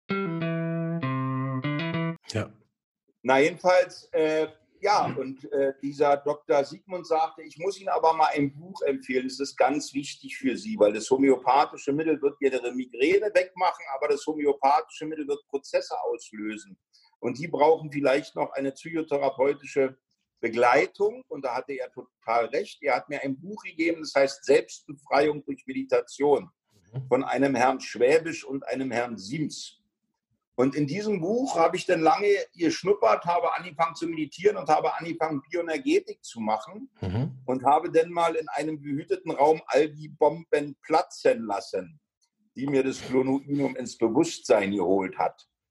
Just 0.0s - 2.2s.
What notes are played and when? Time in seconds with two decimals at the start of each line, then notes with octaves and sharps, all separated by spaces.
0.10 G3
0.26 E3
0.41 E3
1.03 C3
1.64 D3
1.79 E3
1.94 E3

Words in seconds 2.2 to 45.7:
Ja. Na, jedenfalls, äh, ja, und äh, dieser Dr. Siegmund sagte, ich muss Ihnen aber mal ein Buch empfehlen. Das ist ganz wichtig für Sie, weil das homöopathische Mittel wird Ihre Migräne wegmachen, aber das homöopathische Mittel wird Prozesse auslösen. Und die brauchen vielleicht noch eine psychotherapeutische Begleitung. Und da hatte er total recht. Er hat mir ein Buch gegeben, das heißt Selbstbefreiung durch Meditation mhm. von einem Herrn Schwäbisch und einem Herrn Sims. Und in diesem Buch habe ich dann lange geschnuppert, habe angefangen zu meditieren und habe angefangen, Bioenergetik zu machen mhm. und habe dann mal in einem behüteten Raum all die Bomben platzen lassen, die mir das Clonoinum ins Bewusstsein geholt hat.